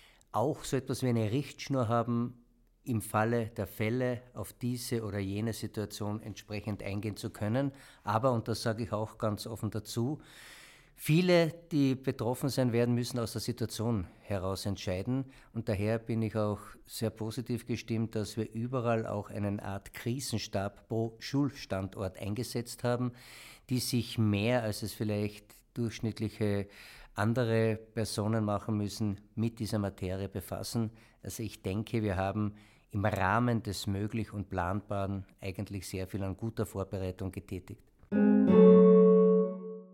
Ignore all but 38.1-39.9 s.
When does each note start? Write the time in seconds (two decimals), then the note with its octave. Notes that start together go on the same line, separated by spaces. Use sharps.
38.12 G#3 C4
38.47 F#3 A3 A4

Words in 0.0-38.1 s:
auch so etwas wie eine Richtschnur haben, im Falle der Fälle auf diese oder jene Situation entsprechend eingehen zu können. Aber, und das sage ich auch ganz offen dazu, viele, die betroffen sein werden, müssen aus der Situation heraus entscheiden. Und daher bin ich auch sehr positiv gestimmt, dass wir überall auch eine Art Krisenstab pro Schulstandort eingesetzt haben, die sich mehr, als es vielleicht durchschnittliche andere Personen machen müssen, mit dieser Materie befassen. Also ich denke, wir haben im Rahmen des Möglich und Planbaren eigentlich sehr viel an guter Vorbereitung getätigt.